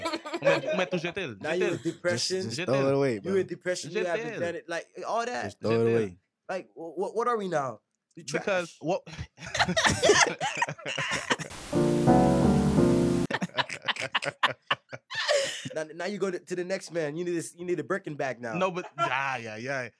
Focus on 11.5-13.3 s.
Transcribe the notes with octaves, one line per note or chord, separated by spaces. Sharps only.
D3 F3 A#3 D4
C#2 C#3 F#3 B3 E4
D#2 D3 G3
C3 F3 A#3 D4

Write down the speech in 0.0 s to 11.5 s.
Como é que jetel? Now you in Jetel. depression, Just, just throw it away, you in depression, you have Jetel. advantage, like all that. Just throw it away. Like what what are we now? You Because what?